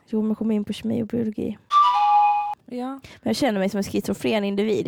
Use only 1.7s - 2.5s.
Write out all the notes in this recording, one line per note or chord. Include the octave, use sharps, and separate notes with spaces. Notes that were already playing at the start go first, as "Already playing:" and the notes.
D6
B5
G#5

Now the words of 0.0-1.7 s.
Jo men kommer in på kemi och biologi.